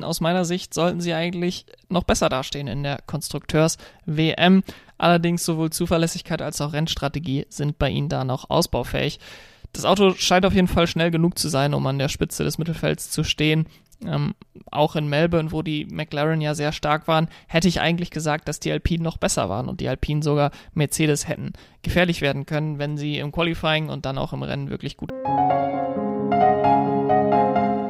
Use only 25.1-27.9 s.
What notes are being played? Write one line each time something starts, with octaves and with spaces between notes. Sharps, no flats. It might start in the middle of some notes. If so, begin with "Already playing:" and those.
Already playing: C4
C#3 G#5
F#5
C#3 C#5 F5
C4
G#3
C#3
F5
G#3 D#5 F#5
C#3 F5 G#5
G#3
C#3 D#5 F#5
C4 F5 G#5
G#3 F5 G#5